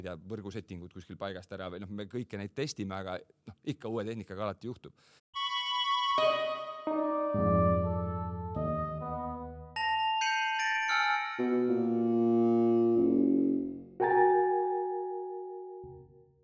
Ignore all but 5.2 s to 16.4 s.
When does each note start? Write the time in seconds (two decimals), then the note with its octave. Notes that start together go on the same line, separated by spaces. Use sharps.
5.35 B5 C#6
6.18 D#5
6.87 D#4 D5
7.34 F2 G#2
7.84 A4
8.56 D#2 D#5
9.01 B3
9.76 A5 A#6 F7
10.21 G6 C7 C#7 D#7 F#7
10.59 A6 A#6 D7
10.88 G#5 E6 F6 C#7
11.39 B2
11.69 A#2
12.97 F#1
14.00 F#4 A#4 G5 G#5 A#5 A6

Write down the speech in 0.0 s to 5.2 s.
ei tea, võrgusettingud kuskil paigast ära või noh, me kõiki neid testime, aga noh, ikka uue tehnikaga alati juhtub.